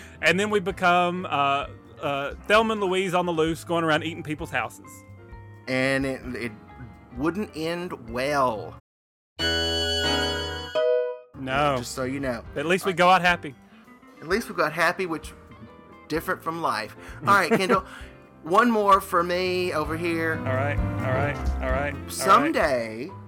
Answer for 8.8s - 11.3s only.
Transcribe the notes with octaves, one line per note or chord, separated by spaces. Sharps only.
E2 E3 F#6 G#6
D#3 B3 C#4
B4 D#5